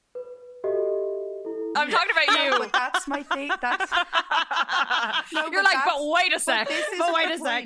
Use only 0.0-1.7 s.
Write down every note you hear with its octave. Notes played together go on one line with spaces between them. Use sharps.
B4
F#4 G4 A4 D#5 E5
E4 A4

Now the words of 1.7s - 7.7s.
I'm talking about No, you. but that's my thing. That's No, you're but like, that's- but wait a but sec. this is But wait a point.